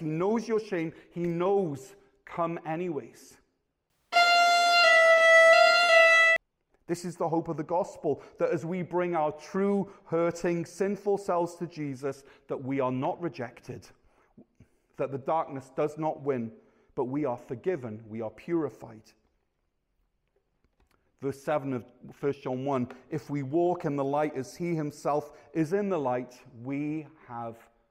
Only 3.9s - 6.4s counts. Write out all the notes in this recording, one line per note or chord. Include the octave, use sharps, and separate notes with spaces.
F5
E5
E5
F5
E5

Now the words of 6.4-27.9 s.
This is the hope of the gospel that as we bring our true, hurting, sinful selves to Jesus, that we are not rejected, that the darkness does not win, but we are forgiven, we are purified. Verse 7 of 1 John 1 If we walk in the light as he himself is in the light, we have